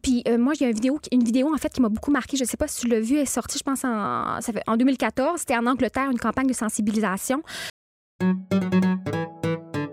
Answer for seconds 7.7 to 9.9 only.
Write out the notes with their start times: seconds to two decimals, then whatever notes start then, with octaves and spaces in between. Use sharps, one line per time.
8.20 F#3
8.51 G3
8.61 F#3
8.72 F#3
8.82 F#3
9.06 D3
9.13 E3
9.43 E3
9.74 D3